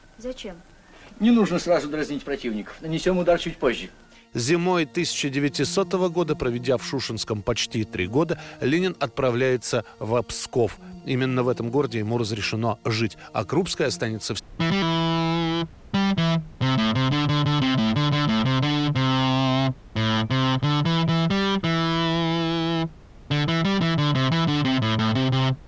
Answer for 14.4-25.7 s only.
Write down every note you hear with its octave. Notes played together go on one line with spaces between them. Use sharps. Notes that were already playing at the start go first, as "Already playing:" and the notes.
E3
G3
E3
G3
E3
C3
A2
C3
D3
D3
D3
C3
A2
D3
D3
A2
C3
D3
C3
A2
C3
D3
E3
E3
G3
E3
D3
E3
G3
E3
D3
C3
E3
D3
C3
A2
A2
C3
C3